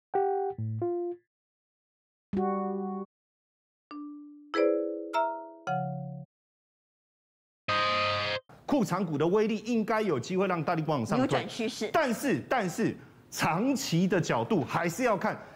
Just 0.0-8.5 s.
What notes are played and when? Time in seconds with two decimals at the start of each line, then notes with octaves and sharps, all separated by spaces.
0.14 G4 F#5 G5
0.58 A2
0.82 F4
2.33 G3 F#4
3.91 D4
4.54 E4 G#4 B4 C5 D5
5.13 E5 A#5 E6 F6
5.67 C#3 F3 F#5
7.69 C5 D#5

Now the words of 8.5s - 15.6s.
库藏股的威力应该有机会让大立光往上推。扭转趋势。但是，但是长期的角度还是要看